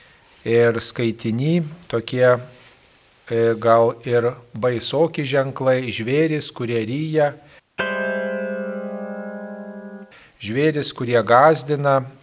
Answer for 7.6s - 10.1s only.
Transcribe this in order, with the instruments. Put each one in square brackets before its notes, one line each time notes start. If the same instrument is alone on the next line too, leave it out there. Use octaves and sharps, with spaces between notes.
[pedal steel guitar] G3 G#3 C5 E5 C6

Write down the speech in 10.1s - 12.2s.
žvėris, kurie gazdina,